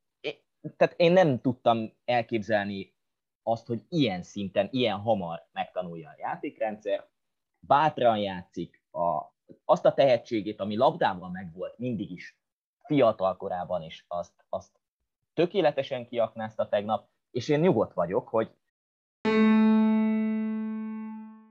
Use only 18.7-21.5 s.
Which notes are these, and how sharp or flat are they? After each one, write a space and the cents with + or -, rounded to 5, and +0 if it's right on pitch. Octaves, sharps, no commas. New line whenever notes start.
A3 -15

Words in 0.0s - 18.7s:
Tehát én nem tudtam elképzelni azt, hogy ilyen szinten, ilyen hamar megtanulja a játékrendszer, bátran játszik, a, azt a tehetségét, ami labdával megvolt mindig is, fiatal korában is, azt, azt tökéletesen kiaknázta tegnap, és én nyugodt vagyok, hogy,